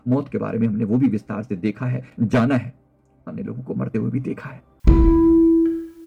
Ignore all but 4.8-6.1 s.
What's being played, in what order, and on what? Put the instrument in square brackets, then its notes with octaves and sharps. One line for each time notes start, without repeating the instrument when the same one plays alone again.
[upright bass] E4